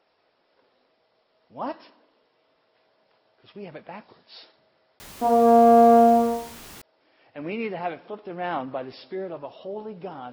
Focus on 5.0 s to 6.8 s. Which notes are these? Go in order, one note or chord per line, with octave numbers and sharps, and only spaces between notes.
A#3